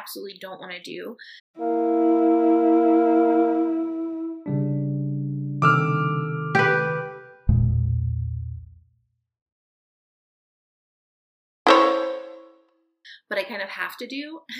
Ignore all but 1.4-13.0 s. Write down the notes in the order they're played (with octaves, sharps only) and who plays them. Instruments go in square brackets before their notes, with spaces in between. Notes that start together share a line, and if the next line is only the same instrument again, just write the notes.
[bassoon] A#3 [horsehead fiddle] E4
[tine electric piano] C#3 G3 D4
[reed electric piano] C3 D#3 A4 [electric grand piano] D6 E6 F6
[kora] G4 B4
[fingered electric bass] B1 E2 A#2 G#3
[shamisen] E4 C5 C#5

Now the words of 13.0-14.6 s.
but I kind of have to do.